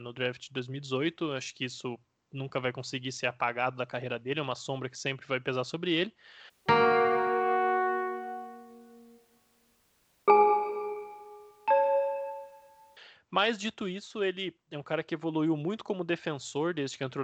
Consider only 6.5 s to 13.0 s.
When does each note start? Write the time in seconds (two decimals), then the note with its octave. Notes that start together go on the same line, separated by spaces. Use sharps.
6.68 A#3 F#4
10.28 G#4 G#5
11.68 C#5 A5